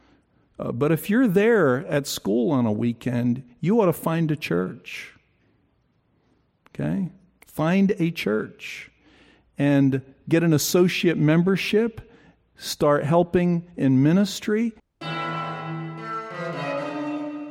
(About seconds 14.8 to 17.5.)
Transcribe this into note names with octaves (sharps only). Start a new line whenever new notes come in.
D#2 A2 E4
A3
E3 F3
C#3 D#5
D4